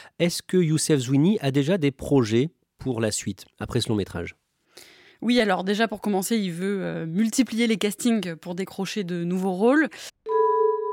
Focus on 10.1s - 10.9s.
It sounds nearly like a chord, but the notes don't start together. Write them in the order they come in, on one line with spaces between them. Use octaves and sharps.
A4 B5 G#4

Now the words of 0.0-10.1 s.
Est-ce que Youssef Zouini a déjà des projets pour la suite, après ce long métrage? Oui, alors déjà pour commencer, il veut euh, multiplier les castings pour décrocher de nouveaux rôles.